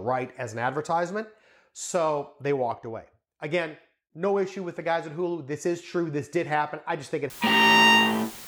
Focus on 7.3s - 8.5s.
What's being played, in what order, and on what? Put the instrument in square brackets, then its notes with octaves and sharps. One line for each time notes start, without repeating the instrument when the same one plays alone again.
[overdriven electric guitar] A2 G4 [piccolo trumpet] A#5